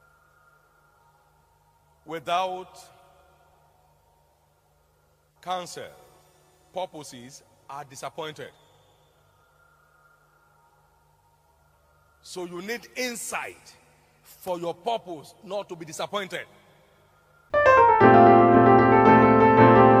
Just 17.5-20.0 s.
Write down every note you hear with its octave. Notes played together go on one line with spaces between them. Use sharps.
D5
C5
A#4
A4
A#2 A3 C4 G4
F4
G4
G4
A#2 A3 C4
G4
G4
A4
A#2 A3 C4 A4
A4
A4
A#2 A3 C4 A4
G4